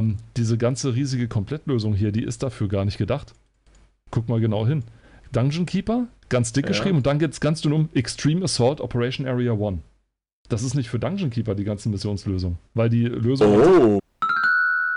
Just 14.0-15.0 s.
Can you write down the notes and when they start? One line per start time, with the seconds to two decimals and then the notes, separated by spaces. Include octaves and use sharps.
14.22 E6
14.29 F6
14.36 G6
14.44 F#6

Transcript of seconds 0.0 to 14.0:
Ähm, diese ganze riesige Komplettlösung hier, die ist dafür gar nicht gedacht. Guck mal genau hin. Dungeon Keeper, ganz dick Ja. geschrieben, und dann geht es ganz dünn um Extreme Assault Operation Area 1. Das ist nicht für Dungeon Keeper die ganze Missionslösung, weil die Lösungen Oh.